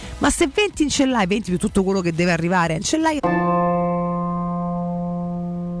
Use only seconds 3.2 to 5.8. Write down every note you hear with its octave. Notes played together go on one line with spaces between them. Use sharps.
F3 A5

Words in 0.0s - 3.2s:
Ma se 20 in ce l'hai, 20 più tutto quello che deve arrivare, ce l'hai